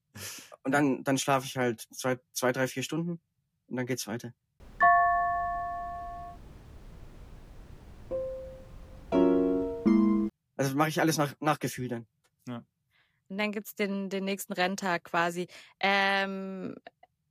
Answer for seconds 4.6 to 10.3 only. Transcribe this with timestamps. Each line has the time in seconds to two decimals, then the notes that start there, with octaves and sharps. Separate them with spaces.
4.80 F5 C#6 A6
8.11 C5
9.12 F#3 C#4 F4 A#4 E5
9.86 G#3 A#3 E4 C6